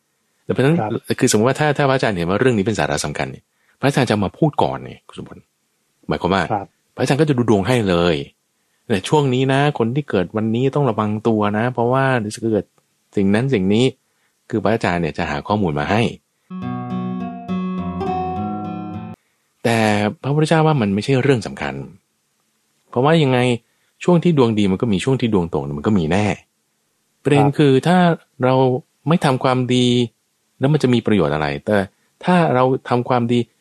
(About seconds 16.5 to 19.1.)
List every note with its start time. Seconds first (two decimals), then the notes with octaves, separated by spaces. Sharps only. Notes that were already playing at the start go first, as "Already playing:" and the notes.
Already playing: F#3
16.62 B2
16.90 F#3
17.20 A#3
17.48 F#3
17.78 F2
18.00 G4
18.06 E3 F#4
18.36 G#2
18.64 F3
18.94 A2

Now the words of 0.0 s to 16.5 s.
แต่เพราะฉะนั้นคือสมมติว่าถ้าถ้าพระอาจารย์เห็นว่าเรื่องนี้เป็นสาระสำคัญเนี่ยพระอาจารย์จะมาพูดก่อนเนี่ยคุณสมบัติหมายความว่าพระอาจารย์ก็จะดูดวงให้เลยแต่ช่วงนี้นะ คนที่เกิดวันนี้ต้องระวังตัวนะ เพราะว่าจะเกิดสิ่งนั้นสิ่งนี้คือพระอาจารย์เนี่ยจะหาข้อมูลมาให้